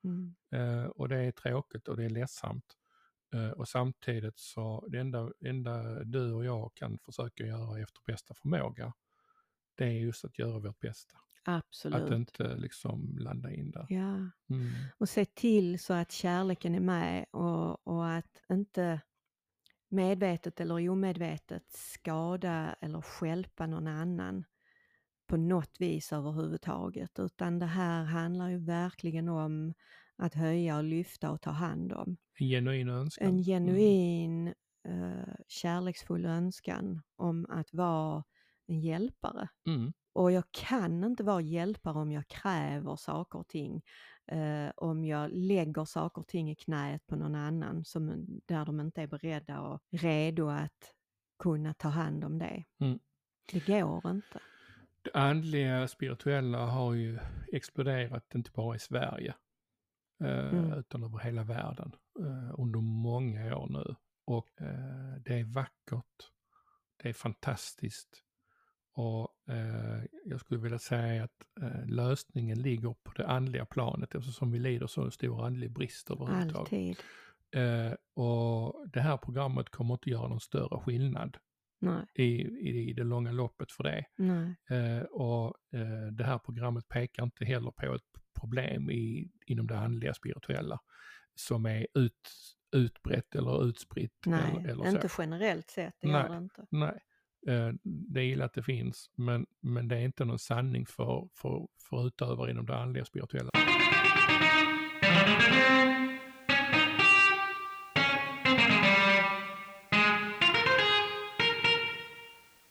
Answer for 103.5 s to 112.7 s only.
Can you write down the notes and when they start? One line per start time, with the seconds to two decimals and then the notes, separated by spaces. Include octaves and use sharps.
103.55 D#4
103.68 F4
103.80 F4
103.92 G4
104.05 G4
104.17 G4
104.29 D#4
104.42 D#4
105.03 G3
105.10 F3
105.15 G3
105.27 G#3
105.40 A#3
105.52 C4
106.50 C#4
106.74 D#4
106.99 G4
107.97 C#4
108.46 C4
108.58 A#3
108.71 G#3
108.83 G3
109.93 G#3
110.42 F4
110.55 A#4
110.67 C5
110.79 G#4
111.40 A#4
111.65 A#4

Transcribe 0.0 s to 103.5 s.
mm, Eh, och det är tråkigt och det är ledsamt. Eh, och samtidigt så, det enda, enda du och jag kan försöka göra efter bästa förmåga, det är just att göra vårt bästa. absolut. Att inte liksom landa in där. Ja, Mm. och se till så att kärleken är med och, och att inte medvetet eller omedvetet skada eller stjälpa någon annan på något vis överhuvudtaget. Utan det här handlar ju verkligen om att höja och lyfta och ta hand om. En genuin önskan. En genuin eh, kärleksfull önskan om att vara en hjälpare. Mm. Och jag kan inte vara hjälpare om jag kräver saker och ting. Eh, om jag lägger saker och ting i knät på någon annan som, där de inte är beredda och redo att kunna ta hand om det. Mm. Det går inte. Det andliga, spirituella har ju exploderat inte bara i Sverige eh, Mm. utan över hela världen eh, under många år nu. Och eh, det är vackert, det är fantastiskt och eh, jag skulle vilja säga att eh, lösningen ligger på det andliga planet eftersom vi lider så stor andlig brist överhuvudtaget. Alltid. Eh, och det här programmet kommer inte göra någon större skillnad i, i, i det långa loppet för det. nej. Eh, och eh, det här programmet pekar inte heller på ett problem i, inom det andliga spirituella som är ut, utbrett eller utspritt. nej. eller, eller inte så. generellt sett, det Nej. gör det inte. Nej. Eh, det är illa att det finns, men, men det är inte någon sanning för, för, för utövare inom det andliga spirituella.